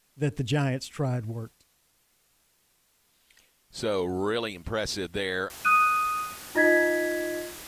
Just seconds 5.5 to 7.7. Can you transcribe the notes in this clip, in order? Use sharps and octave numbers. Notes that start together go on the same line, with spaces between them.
D#6 F#6 D#7
D#4 F4 D#5 G#6 B6